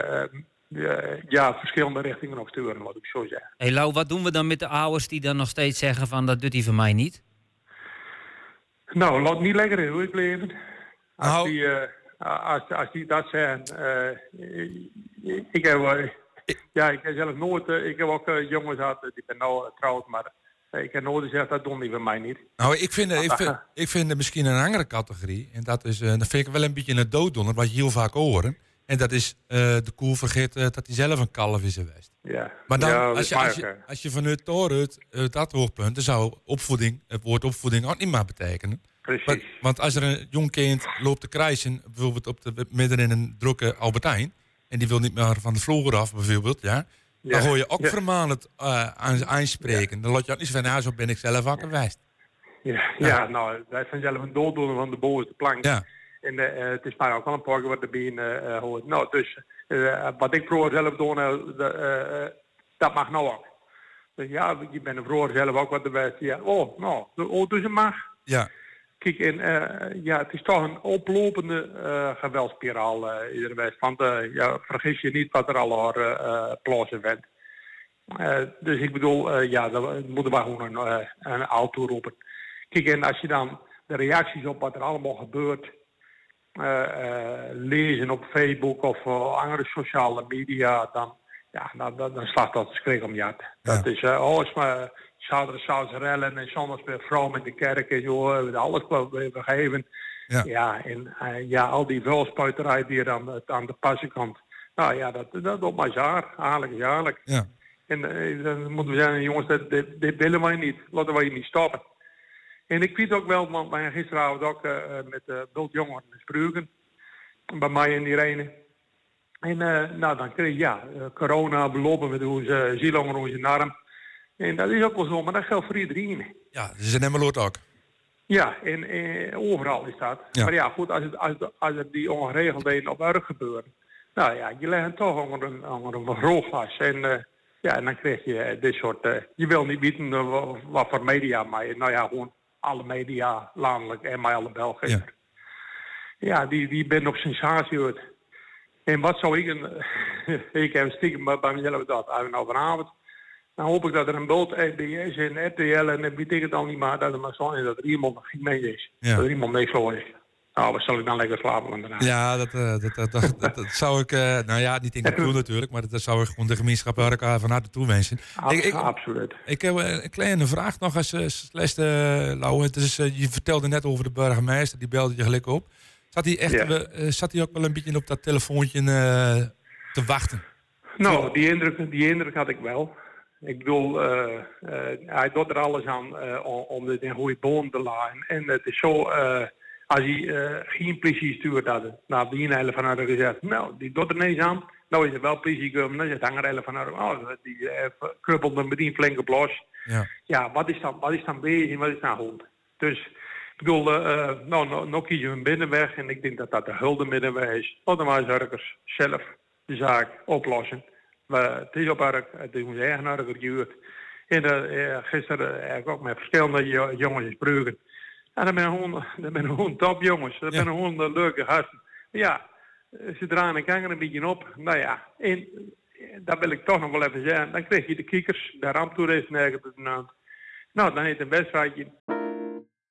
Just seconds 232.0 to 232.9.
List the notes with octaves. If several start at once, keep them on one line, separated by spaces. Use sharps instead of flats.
A3 D4 E4 F4 A#4